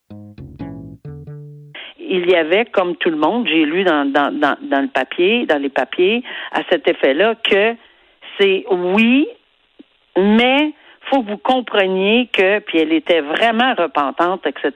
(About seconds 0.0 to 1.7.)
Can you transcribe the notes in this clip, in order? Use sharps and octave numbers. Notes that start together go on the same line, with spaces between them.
G#2
F1 C#2
A#1 G#2 E3 C#4
E2 D3
D3